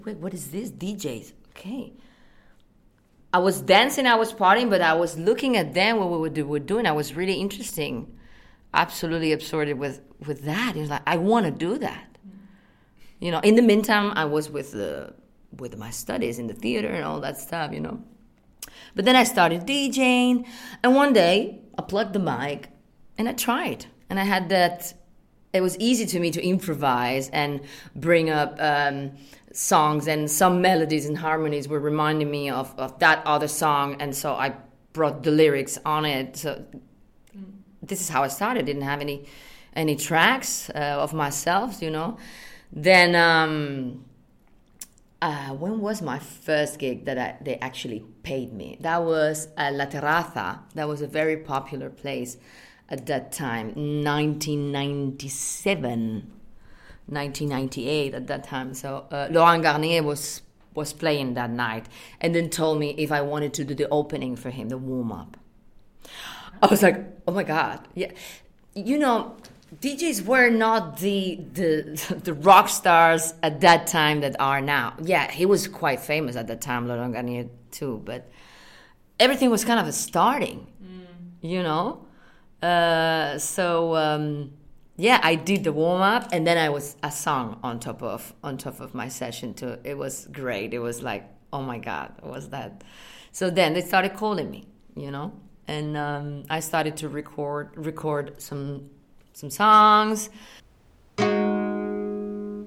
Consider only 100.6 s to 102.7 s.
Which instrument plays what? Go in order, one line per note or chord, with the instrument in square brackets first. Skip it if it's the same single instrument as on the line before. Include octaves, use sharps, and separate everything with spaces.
[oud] G#3 D#4 F#4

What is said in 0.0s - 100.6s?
wait, what is this? DJs, okay. I was dancing, I was partying, but I was looking at them, what we were doing. I was really interesting, absolutely absorbed with, with that. It was like, I want to do that. You know, in the meantime, I was with, the, with my studies in the theater and all that stuff, you know. But then I started DJing, and one day I plugged the mic and I tried. And I had that it was easy to me to improvise and bring up um, songs and some melodies and harmonies were reminding me of, of that other song and so i brought the lyrics on it. So this is how i started. Didn't have any any tracks uh, of myself you know. Then um, uh, when was my first gig that I, they actually paid me? That was uh, la terraza. That was a very popular place at that time 1997 1998 at that time. So uh, Laurent Garnier was was playing that night, and then told me if I wanted to do the opening for him, the warm up. I was like, oh my god, yeah. You know, DJs were not the the the rock stars at that time that are now. Yeah, he was quite famous at that time, Laurent Garnier too, but everything was kind of starting. Mm. You know, uh, so. Um, yeah, I did the warm up, and then I was a song on top of on top of my session too. It was great. It was like, oh my god, what was that? So then they started calling me, you know, and um, I started to record record some some songs,